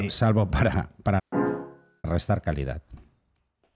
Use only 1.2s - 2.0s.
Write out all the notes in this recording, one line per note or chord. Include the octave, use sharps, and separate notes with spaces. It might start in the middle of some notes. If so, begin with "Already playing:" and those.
C#2 C#3 F3 G#3 B3